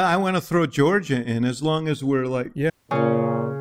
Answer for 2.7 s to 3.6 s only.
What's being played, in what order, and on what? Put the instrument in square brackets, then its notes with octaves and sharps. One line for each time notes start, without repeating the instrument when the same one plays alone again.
[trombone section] A#2 [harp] C#3 C#4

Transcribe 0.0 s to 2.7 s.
I want to throw Georgia in as long as we're like, Yeah.